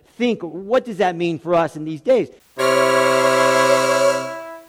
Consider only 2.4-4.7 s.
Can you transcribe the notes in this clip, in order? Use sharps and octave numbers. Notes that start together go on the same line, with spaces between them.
C3 E4 C#5 F6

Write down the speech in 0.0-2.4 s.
think, what does that mean for us in these days?